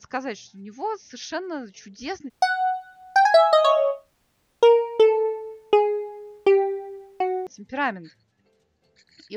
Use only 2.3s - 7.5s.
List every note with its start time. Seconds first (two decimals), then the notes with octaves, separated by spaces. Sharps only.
2.42 F#5
3.16 G5
3.25 G#5
3.34 E5
3.53 D#5
3.64 C#5
4.63 A#4
5.00 A4
5.73 G#4
6.46 G4
7.20 F#4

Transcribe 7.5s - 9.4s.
темперамент. И